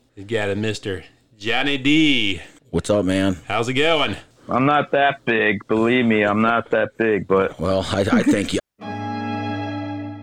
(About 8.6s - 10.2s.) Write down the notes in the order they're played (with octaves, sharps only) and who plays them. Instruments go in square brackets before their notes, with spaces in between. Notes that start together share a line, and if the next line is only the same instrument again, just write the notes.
[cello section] G#2 A#3 E5 [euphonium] D4 [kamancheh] G#5